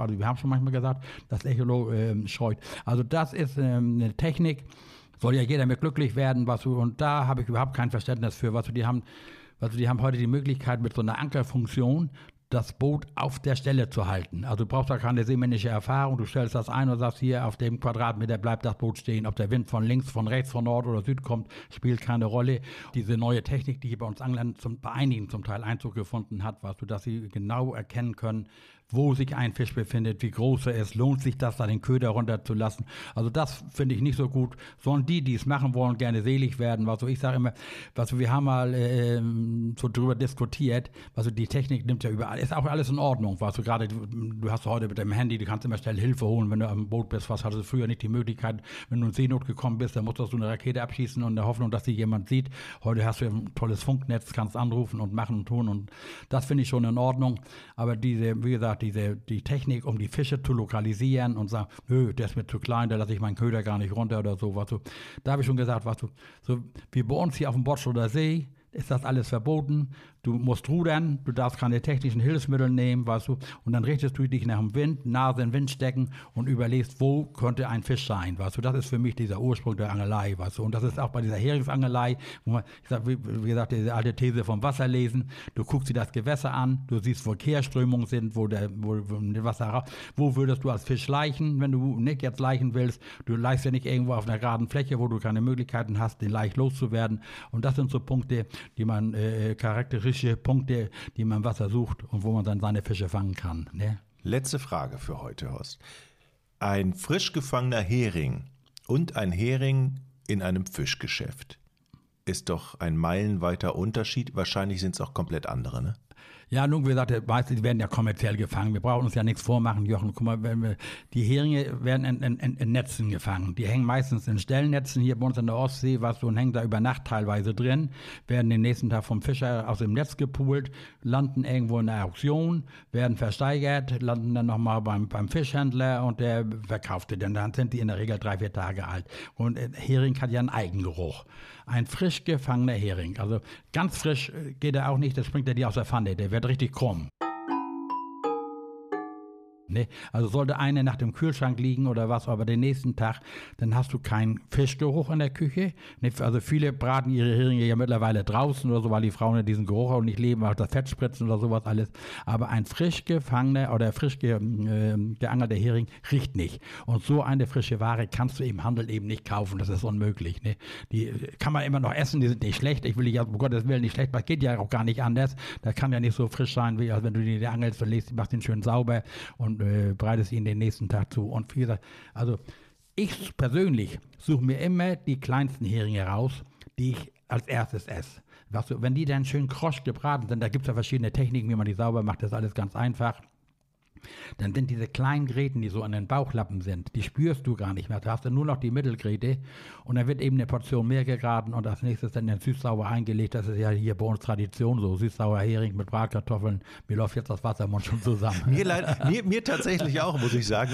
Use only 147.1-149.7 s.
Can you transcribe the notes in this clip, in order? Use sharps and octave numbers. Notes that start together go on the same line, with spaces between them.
E4 E5 G5 A5 D#6 E6
C#4 E4 F#5 A5 B5
B5
D4 A#4 G#5 D#6
D#4 G#4 F#5